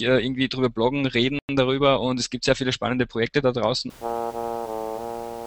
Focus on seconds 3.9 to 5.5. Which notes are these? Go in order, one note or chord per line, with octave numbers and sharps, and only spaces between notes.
A#2
A#2
A2
A#2